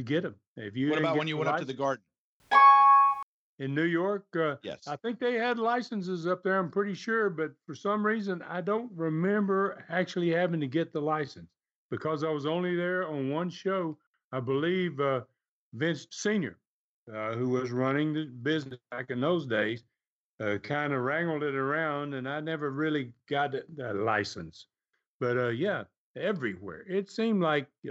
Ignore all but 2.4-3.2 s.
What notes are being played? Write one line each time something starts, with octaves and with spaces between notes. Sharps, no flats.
G#5 B5 C#6